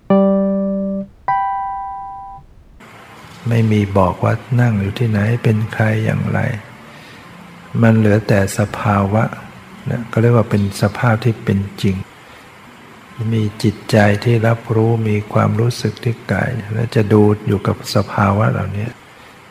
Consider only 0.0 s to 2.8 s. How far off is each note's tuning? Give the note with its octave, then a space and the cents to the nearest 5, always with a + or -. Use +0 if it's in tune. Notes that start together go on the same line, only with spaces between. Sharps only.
G3 -5 D5 +0
G5 +0 B5 +0